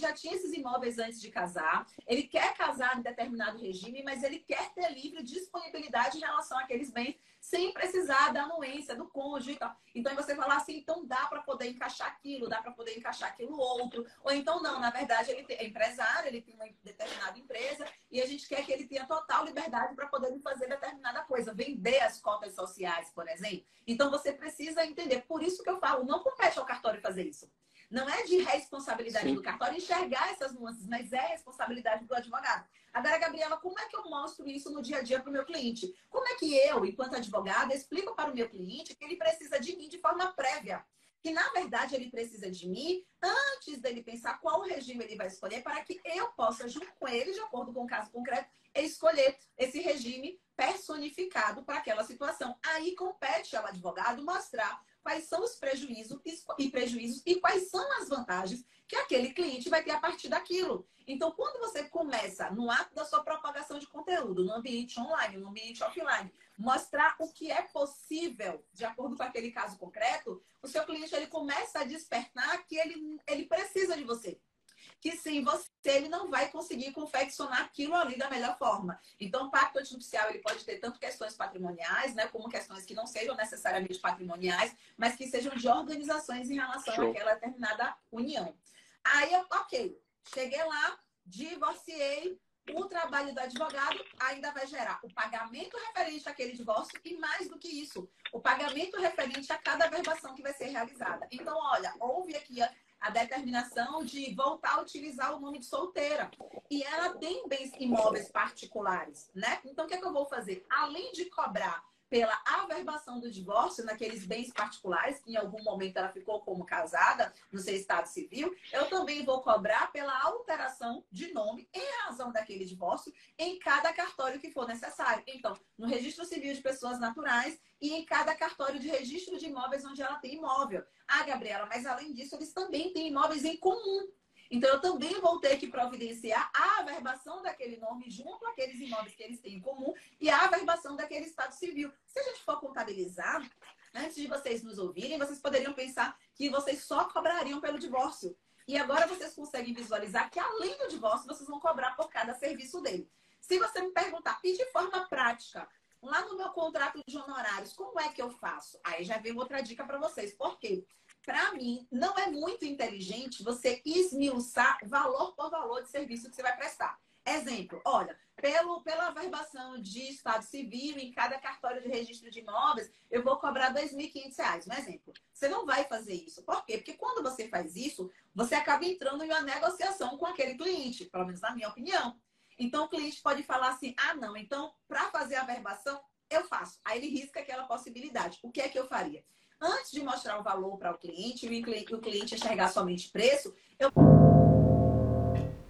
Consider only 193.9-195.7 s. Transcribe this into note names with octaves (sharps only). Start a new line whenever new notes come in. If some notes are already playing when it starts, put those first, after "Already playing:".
D#1 G#1 D3